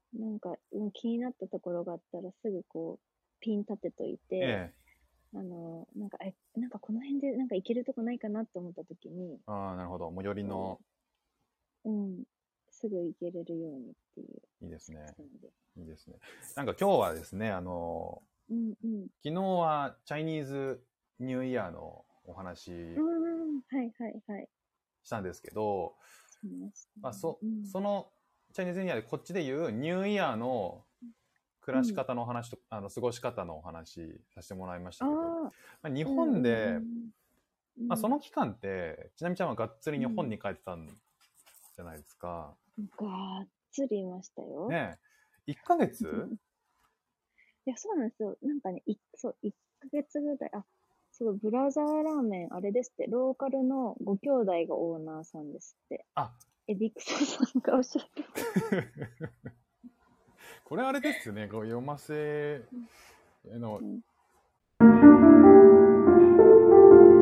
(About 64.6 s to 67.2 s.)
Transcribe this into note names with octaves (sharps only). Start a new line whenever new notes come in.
A#3
D4
E4
G4
F4
A4
G4
F4